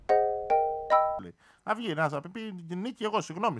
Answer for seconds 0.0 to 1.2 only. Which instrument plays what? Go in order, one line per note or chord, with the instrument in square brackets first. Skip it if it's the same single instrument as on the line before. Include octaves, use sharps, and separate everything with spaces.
[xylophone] G#4 C5 D#5 F#5
A#4 D#5 G5
D#5 G5 B5 E6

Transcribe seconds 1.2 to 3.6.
λέει. Α βγει να πει Νίκη, εγώ, συγγνώμη,